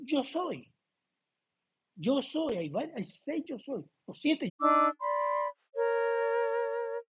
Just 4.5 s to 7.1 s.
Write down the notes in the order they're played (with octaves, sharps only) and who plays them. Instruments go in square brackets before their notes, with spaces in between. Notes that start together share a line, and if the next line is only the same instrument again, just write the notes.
[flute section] D4 D#4 D6 E6
D5 B5 C6
A#4 C#5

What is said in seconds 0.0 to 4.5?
Yo soy. Yo soy, hay, hay seis yo soy, o siete